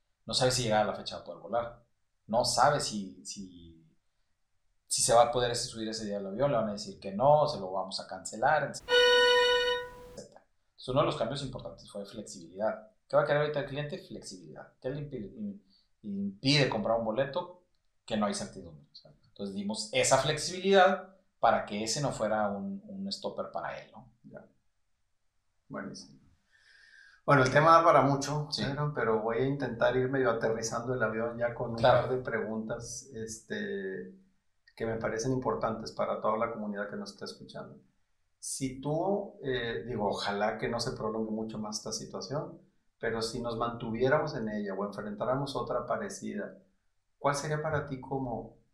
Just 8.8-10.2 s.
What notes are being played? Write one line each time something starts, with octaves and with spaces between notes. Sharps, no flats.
B4 F#6 A#6